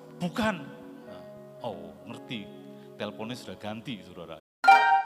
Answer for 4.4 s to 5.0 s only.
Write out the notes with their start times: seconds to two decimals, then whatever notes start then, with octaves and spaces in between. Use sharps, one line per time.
4.64 F6
4.68 G5
4.71 A#5
4.75 G6